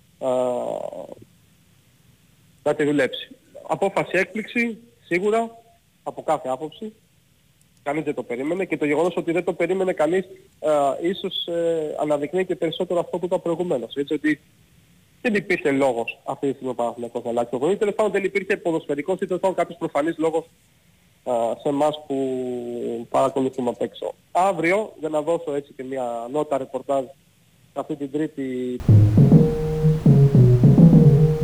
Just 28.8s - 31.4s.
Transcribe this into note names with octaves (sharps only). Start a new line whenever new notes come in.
G#2
C#3
D#3
C#3
B2
C#3
E3
D#3
C#3
D#3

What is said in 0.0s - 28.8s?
α, να τη δουλέψει. Απόφαση έκπληξη, σίγουρα, από κάθε άποψη. Κανείς δεν το περίμενε και το γεγονός ότι δεν το περίμενε κανείς α, ίσως ε, αναδεικνύει και περισσότερο αυτό που είπα προηγουμένως. Έτσι ότι δεν υπήρχε λόγος αυτή τη στιγμή ο Παναθηναϊκός να αλλάξει το γονεί. Τέλος πάντων δεν υπήρχε ποδοσφαιρικός ή τέλος πάντων κάποιος προφανής λόγος α, σε εμάς που παρακολουθούμε απ' έξω. Αύριο, για να δώσω έτσι και μια νότα ρεπορτάζ σε αυτή την τρίτη